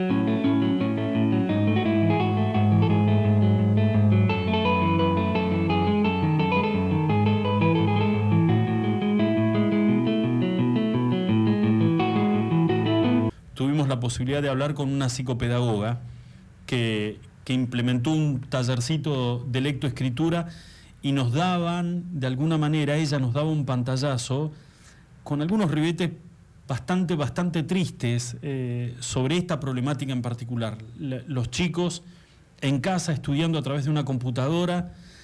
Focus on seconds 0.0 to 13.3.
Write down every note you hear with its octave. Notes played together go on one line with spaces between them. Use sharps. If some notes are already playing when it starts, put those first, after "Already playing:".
Already playing: F#3
A2 C#4
A3
A2 C#4
F#3
A2 C#4
A3
A2
F#3
G#2 D#4
A3
F#4
G#2 E4
E3
G#4
G#2 F#4
A3
G#2 F#4
E3
A4
G#2 G#4
A3
G#2
F#3
G#2
A3
G#2
F#3
F#2 A4
A3
A4
F#2 B4
E3
F#2 B4
A3
F#2 A4
E3
F#2 G#4
G#3
F#2 A4
D#3
F#2 A4
G#3 B4
A4
F#2
D#3
G#2 G#4
G#3 A4
G#2 B4
E3 B4
G#2 A4
G#4
G#3 A4
G#2
E3
A2 F#4
A2
G#3
G#3
A2 E4
A2
G#3
G#3
B2
A3
B2
F#3
B2
A3
B2
F#3
A2
G#3
A2
E3
A2 F#4
G#3
A2
E3
A2 F#4
A3 E4
A2 B3